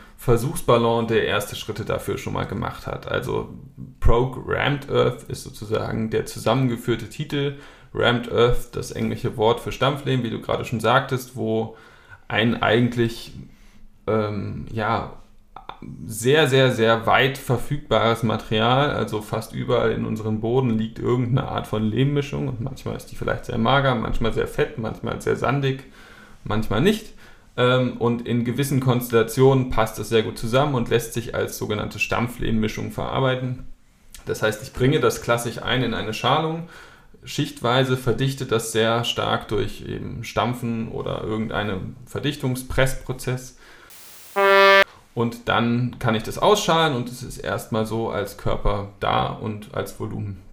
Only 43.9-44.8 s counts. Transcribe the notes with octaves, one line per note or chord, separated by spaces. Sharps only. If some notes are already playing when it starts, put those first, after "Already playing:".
G3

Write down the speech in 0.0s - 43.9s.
Versuchsballon der erste Schritte dafür schon mal gemacht hat. Also Programmed Earth ist sozusagen der zusammengeführte Titel. Rammed Earth, das englische Wort für Stampflehm, wie du gerade schon sagtest, wo ein eigentlich ähm, ja, sehr, sehr, sehr weit verfügbares Material. Also fast überall in unserem Boden liegt irgendeine Art von Lehmmischung und manchmal ist die vielleicht sehr mager, manchmal sehr fett, manchmal sehr sandig, manchmal nicht. Ähm, und in gewissen Konstellationen passt es sehr gut zusammen und lässt sich als sogenannte Stampflehmmischung verarbeiten. Das heißt, ich bringe das klassisch ein in eine Schalung, schichtweise verdichtet das sehr stark durch eben Stampfen oder irgendeinen Verdichtungspressprozess.